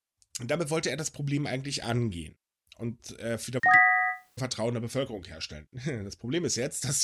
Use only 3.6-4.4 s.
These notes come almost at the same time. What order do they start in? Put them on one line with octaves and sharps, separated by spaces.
A#6 F#5 D#6 G#6 B6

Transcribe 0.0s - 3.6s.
damit wollte er das Problem eigentlich angehen und äh, wieder